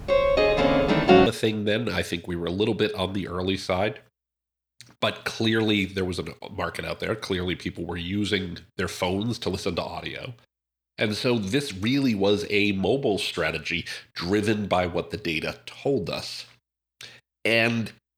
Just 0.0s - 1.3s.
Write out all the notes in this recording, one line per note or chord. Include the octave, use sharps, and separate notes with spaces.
C5 C#5
D3 G#4 D#5
E2 D3 A#3 C4 C#4
D#3 E3 A3 D4
D2 G#2 F#3 C#4 F#4 F5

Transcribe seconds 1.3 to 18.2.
a thing then. I think we were a little bit on the early side. But clearly, there was a market out there. Clearly, people were using their phones to listen to audio. And so, this really was a mobile strategy driven by what the data told us. And